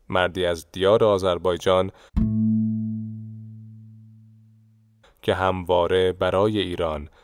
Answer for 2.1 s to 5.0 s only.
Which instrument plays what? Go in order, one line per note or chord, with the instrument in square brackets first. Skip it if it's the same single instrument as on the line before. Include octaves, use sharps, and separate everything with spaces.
[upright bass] A2 A3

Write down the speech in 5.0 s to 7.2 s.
که همواره برای ایران،